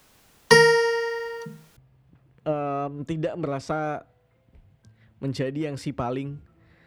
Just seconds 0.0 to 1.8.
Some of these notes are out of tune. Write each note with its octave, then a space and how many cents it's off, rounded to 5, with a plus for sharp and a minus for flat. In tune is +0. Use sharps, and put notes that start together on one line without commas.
A#4 -10 A#5 +10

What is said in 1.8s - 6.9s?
um, tidak merasa menjadi yang si paling